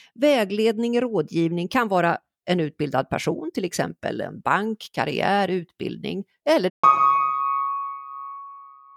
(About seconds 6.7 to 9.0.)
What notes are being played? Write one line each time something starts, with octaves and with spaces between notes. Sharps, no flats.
C#6 D#6